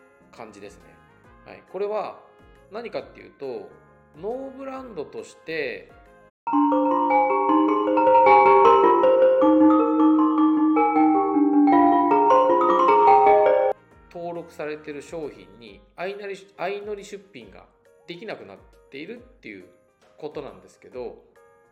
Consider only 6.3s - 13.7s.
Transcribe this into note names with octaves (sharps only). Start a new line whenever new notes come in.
A#5
D4 C6
C5 D6
A#5
F4 C6
C5 G#5
G4 A#5
D#4 C6
G#4 C6
C5
A#5
C5
A#5
G4 G#5
G4 A#5
A#4 C6
F4
C5
C5
D#4 D6
D#4
D#6
A#4
D#4 D6
D#4 C6
D#4 D6
D#4
A#4 G#5
D#4 G5
G4
D4
D4
G5
F4 F5
F4
G#4 A#5
C5 C6
F4
D#6
F4 D6
C6
G#4 A#5
G#4 G5
G#4 D#5
C5 D5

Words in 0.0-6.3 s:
感じですね。はい、これは何かっていうとノーブランドとして